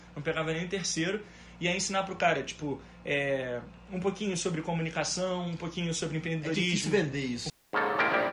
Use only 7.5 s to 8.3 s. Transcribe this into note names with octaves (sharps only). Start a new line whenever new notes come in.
G#2 C#3 A#3 A4
G#3 A#3 E4 A#4 G5
A#1 G3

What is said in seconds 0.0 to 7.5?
não pegava nem o terceiro, e aí ensinar pro cara, tipo, é, um pouquinho sobre comunicação, um pouquinho sobre É empreendedorismo. difícil vender isso.